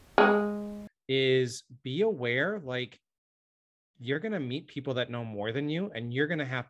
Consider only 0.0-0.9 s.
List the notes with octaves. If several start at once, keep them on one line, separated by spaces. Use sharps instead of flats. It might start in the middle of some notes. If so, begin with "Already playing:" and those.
G#3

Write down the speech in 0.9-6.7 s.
is be aware like you're going to meet people that know more than you and you're going to have